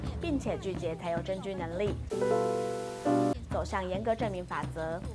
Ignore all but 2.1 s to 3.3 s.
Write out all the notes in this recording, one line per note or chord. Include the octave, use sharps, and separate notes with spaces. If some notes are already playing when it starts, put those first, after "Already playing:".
B2 G3 A4
B4
F4 A4
B2 G3 D4 F4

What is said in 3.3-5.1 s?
走向严格证明法则。